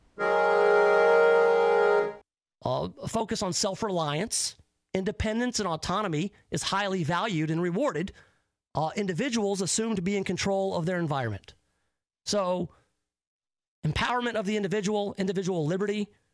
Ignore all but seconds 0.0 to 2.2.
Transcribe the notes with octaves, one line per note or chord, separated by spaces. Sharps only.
D#3 F#3 G#3 G#4 A#4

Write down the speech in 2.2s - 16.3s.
Uh, focus on self reliance, independence, and autonomy is highly valued and rewarded. Uh, individuals assume to be in control of their environment. So, empowerment of the individual, individual liberty,